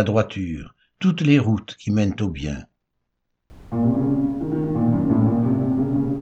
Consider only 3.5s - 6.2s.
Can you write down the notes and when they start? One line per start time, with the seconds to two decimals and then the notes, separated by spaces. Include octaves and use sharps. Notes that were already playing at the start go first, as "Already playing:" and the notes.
3.72 A#2
3.83 C3
3.95 C#3
4.41 D#3
4.52 D#3
4.64 D#3
4.75 A#2
4.92 F#2
5.09 A2
5.26 A#2
5.43 C3
5.61 C3
5.78 C#3
5.95 C#3